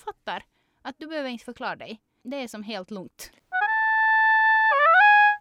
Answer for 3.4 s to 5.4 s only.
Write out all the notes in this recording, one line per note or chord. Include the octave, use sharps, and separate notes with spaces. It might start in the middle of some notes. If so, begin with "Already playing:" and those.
F#5
G#5
A5
C#5
D5
E5
F#5
G#5